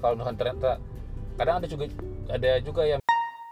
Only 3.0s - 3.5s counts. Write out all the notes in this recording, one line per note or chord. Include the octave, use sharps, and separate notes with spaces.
A#5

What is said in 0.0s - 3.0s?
kalau misalkan ternyata kadang ada juga ada juga yang